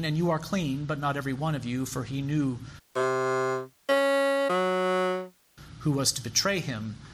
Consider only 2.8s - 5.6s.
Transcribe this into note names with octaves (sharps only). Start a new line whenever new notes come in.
C3
C#4
F#3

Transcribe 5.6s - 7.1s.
who was to betray him.